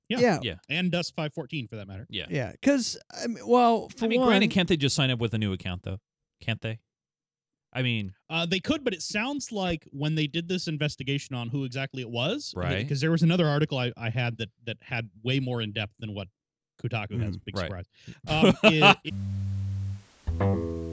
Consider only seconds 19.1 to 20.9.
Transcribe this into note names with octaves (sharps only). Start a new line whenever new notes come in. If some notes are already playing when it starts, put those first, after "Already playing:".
Already playing: G2
E2
G2
E2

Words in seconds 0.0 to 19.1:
yeah. yeah, Yeah. and dust 514 for that matter yeah. yeah. Because I mean, well, for I mean, one, granted, can't they just sign up with a new account though? Can't they? I mean, Uh, they could, but it sounds like when they did this investigation on who exactly it was, Right. Because there was another article I, I had that that had way more in depth than what Kotaku has. A big right. surprise. Um, it